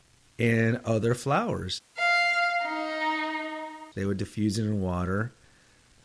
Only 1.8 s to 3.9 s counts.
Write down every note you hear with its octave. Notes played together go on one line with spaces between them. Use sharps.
F5
D#4